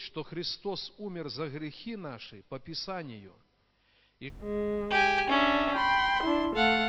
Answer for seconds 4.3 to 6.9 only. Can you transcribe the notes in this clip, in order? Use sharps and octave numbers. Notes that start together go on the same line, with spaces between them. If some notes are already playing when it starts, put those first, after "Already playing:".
G#3
G4 G#5
C#4 D4 E5
G5 B5 C6
D4 E4
A3 A4 F5 F#5